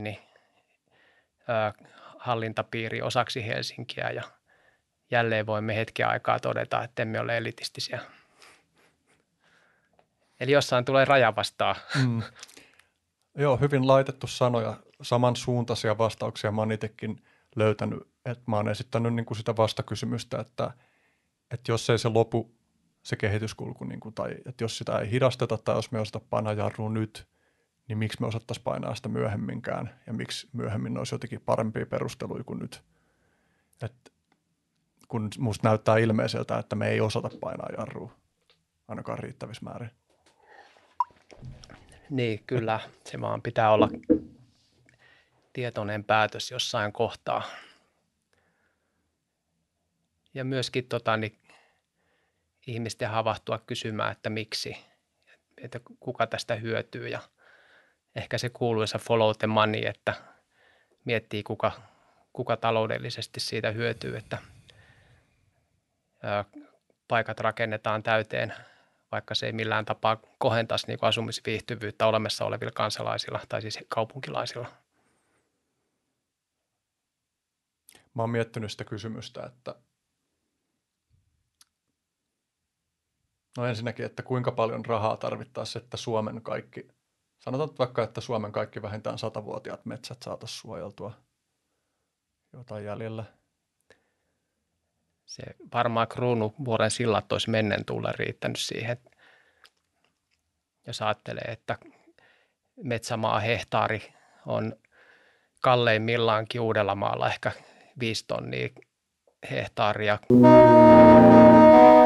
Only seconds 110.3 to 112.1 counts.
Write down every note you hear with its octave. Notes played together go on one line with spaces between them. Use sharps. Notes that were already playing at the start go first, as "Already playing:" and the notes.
Already playing: B2
D#4
A#2 D#4
F2
F2
D#4
D#4
B3